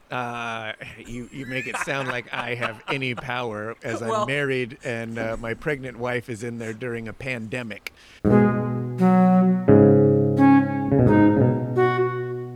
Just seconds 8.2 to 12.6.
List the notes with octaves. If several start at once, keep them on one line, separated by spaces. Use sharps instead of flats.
G#2 F#3
B2 G#3
F#3
G#2 C#3
C#4
C#3
B2
G#2 D#4
C#3
B2
F#4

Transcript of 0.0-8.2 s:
Uh, you, you make it sound like I have any power as I'm Well- married and uh, my pregnant wife is in there during a pandemic.